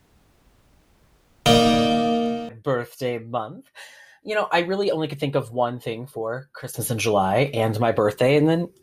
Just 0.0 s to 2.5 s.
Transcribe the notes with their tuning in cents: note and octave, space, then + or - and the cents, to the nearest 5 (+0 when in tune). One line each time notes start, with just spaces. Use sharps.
A#3 +0 D#4 +0 D5 +0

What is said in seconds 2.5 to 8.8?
birthday month, you know, I really only could think of one thing for Christmas in July and my birthday. And then,